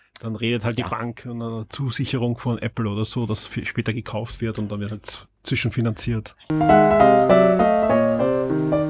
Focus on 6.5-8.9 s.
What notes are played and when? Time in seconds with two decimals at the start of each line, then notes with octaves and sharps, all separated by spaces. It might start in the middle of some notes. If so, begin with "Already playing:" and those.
Already playing: D#3
6.61 F5
6.69 G#3 E5 F#5
6.91 E5
7.00 C3 D#5 F5
7.29 F#3 D5 E5
7.59 A3 D#5 F5
7.83 E5
7.89 A#2 C#5 D#5
8.19 C3 C5 D5
8.50 D#3
8.72 D5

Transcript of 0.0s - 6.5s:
dann redet halt die ja. Bank und eine Zusicherung von Apple oder so, dass später gekauft wird und dann wird halt zwischenfinanziert.